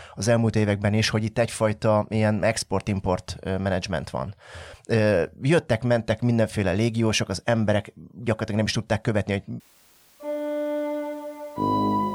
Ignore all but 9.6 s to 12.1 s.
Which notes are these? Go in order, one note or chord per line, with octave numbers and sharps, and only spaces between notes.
D4
G#1 B5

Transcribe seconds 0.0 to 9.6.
az elmúlt években is, hogy itt egyfajta ilyen export-import menedzsment van. Jöttek, mentek mindenféle légiósok, az emberek gyakorlatilag nem is tudták követni, hogy